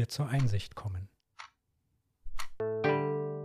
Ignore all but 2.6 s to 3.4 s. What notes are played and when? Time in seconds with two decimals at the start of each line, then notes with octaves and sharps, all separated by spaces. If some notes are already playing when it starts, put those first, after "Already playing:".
Already playing: A2 A3 A4
2.84 D3 G3 G4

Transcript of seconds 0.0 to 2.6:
wir zur Einsicht kommen.